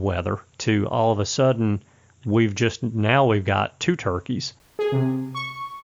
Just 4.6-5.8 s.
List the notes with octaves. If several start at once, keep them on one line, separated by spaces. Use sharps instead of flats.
G#4
C3
C#6